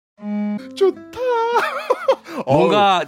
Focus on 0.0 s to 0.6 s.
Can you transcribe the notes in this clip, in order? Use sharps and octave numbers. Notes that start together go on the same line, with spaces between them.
G#3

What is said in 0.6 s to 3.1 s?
좋다. 뭔가